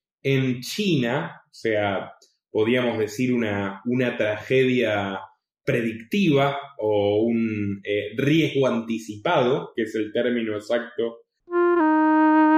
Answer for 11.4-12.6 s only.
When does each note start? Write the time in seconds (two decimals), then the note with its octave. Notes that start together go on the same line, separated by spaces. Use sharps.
11.50 F4
11.76 F4
11.80 D#4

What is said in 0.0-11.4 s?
en China, o sea, podríamos decir, una, una tragedia predictiva o un eh, riesgo anticipado, que es el término exacto